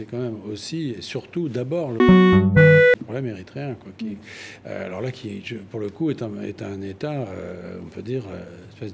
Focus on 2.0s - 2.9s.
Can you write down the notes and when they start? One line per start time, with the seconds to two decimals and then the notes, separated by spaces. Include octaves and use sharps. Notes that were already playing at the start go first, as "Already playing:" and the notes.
Already playing: B3 F#4
2.09 F#3
2.33 G2
2.56 D#3 B4